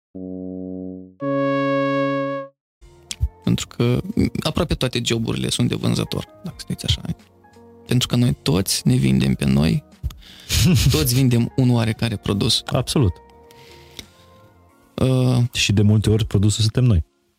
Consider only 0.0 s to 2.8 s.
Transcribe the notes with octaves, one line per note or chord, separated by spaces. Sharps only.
F#2
C#3 C#5